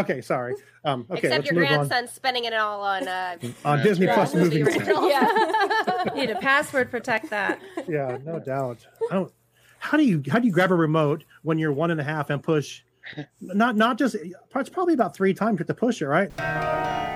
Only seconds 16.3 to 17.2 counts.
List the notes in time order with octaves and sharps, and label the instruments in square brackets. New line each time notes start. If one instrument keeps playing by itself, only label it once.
[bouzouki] D#3 [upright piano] E5 F#5
[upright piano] D#5 F5
[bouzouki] D#3
[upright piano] E5 F#5
[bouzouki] A3
[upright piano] F5 G5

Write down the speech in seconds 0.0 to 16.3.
Okay, sorry. Um, okay, Except let's your move on. grandson's spending it all on uh, On Disney yeah, Plus movie movies. rentals. Yeah. Need a password protect that. yeah, no doubt. I don't. How do you how do you grab a remote when you're one and a half and push? Not not just it's probably about three times you have to push it, right?